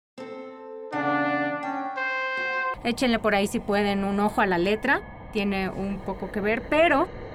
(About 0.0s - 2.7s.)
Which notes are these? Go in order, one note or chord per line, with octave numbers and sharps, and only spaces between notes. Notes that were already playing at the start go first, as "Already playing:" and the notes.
C4 A4
E2 C#3 D4 F#5
C#4 G5
C5
F#4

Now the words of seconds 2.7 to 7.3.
Échenle por ahí si pueden un ojo a la letra, tiene un poco que ver, pero